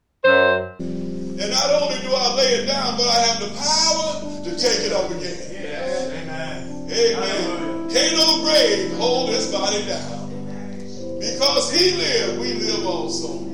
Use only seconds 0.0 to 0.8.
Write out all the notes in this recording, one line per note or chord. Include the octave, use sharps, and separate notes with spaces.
F#2 C5